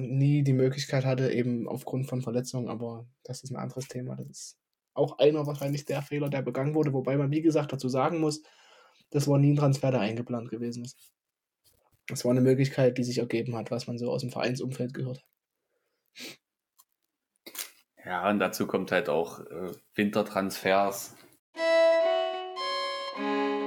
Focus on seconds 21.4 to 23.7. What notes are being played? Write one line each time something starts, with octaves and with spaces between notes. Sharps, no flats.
E4 E5
F#4
C#5 C6
G#3 C#4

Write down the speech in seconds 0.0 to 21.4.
nie die Möglichkeit hatte, eben aufgrund von Verletzungen, aber das ist ein anderes Thema, das ist auch einer wahrscheinlich der Fehler, der begangen wurde, wobei man, wie gesagt, dazu sagen muss, das war nie ein Transfer, der eingeplant gewesen ist. Das war eine Möglichkeit, die sich ergeben hat, was man so aus dem Vereinsumfeld gehört hat. Ja, und dazu kommt halt auch äh, Wintertransfers.